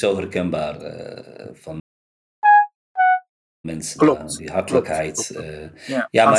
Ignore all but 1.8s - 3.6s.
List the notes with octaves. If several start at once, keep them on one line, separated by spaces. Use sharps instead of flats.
G#5
F#5